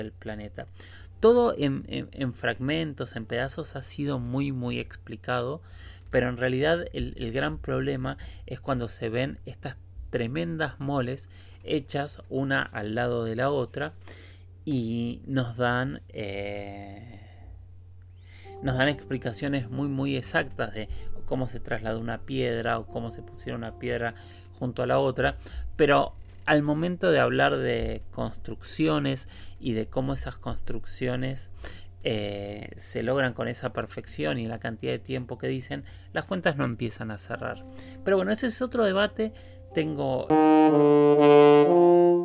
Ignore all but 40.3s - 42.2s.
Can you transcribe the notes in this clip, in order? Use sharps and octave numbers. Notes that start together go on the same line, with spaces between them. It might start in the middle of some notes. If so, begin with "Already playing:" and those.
Already playing: D#3
D3
D3
F3